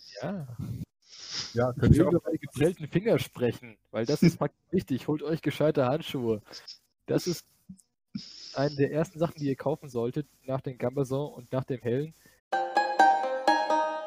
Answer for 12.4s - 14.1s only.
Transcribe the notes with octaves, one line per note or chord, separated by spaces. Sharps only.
F3 G5
F3 G#5
D#4 G5
C4
D#4 G#5
D#4